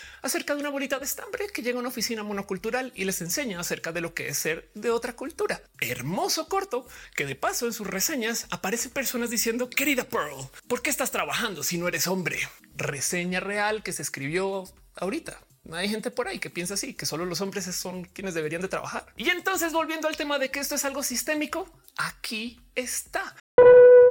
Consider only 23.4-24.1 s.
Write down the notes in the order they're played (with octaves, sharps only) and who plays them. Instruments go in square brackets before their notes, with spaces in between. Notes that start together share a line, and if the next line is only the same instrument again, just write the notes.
[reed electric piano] B4